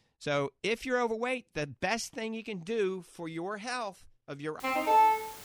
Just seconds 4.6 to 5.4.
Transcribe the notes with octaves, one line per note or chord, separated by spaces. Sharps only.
C4
D#4
A4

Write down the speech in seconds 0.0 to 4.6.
So if you're overweight, the best thing you can do for your health of your